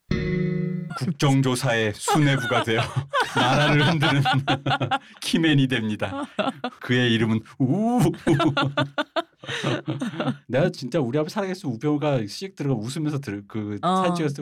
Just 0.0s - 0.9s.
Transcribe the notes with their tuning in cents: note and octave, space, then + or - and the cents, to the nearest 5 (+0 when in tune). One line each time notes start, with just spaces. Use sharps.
D#3 +0 F#3 -25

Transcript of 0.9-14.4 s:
국정조사의 수뇌부가 되어 나라를 흔드는 키맨이 됩니다. 그의 이름은 우. 내가 진짜 우리 아버지 살아계신 우병우가 시익 들어가 웃으면서 들, 그 어, 사진 찍었을 때